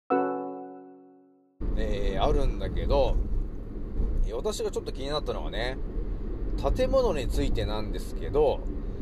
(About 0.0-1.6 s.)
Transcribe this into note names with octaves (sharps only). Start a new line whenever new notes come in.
C#4 F#4 A4 B4 F#5 E6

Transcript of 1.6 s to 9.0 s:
えー、あるんだけど、私がちょっと気になったのはね、建物についてなんですけど、